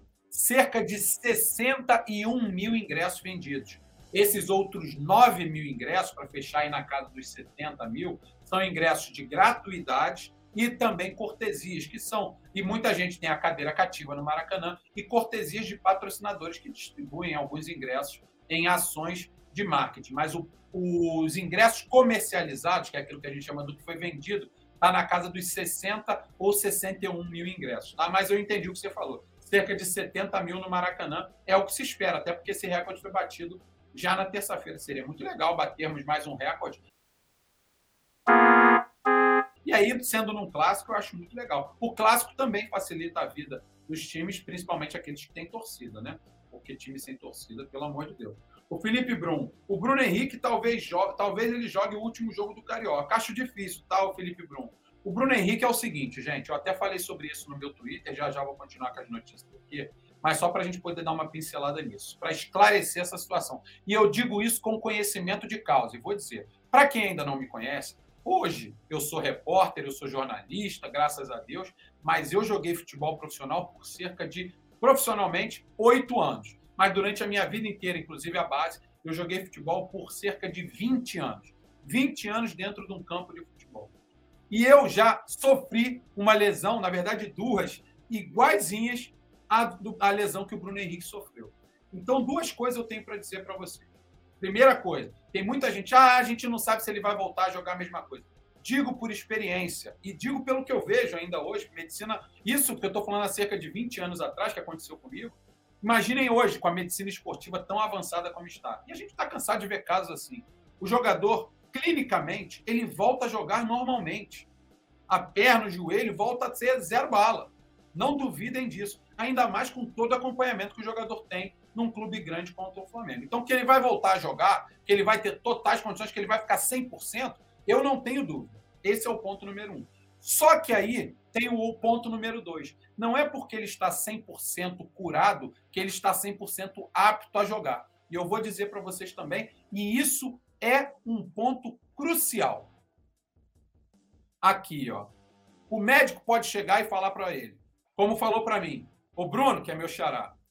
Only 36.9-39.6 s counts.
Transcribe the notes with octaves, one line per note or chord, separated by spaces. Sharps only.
A#3 B3 F4 G#4
C4 G#4